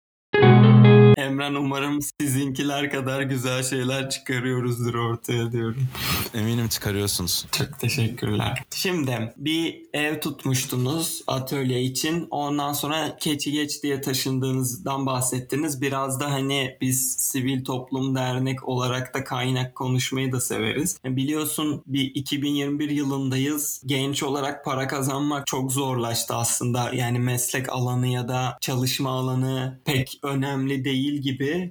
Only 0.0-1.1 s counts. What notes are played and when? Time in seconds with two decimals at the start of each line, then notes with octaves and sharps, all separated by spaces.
0.34 G#4
0.42 B2 G#3 F#4
0.63 A4
0.84 G#4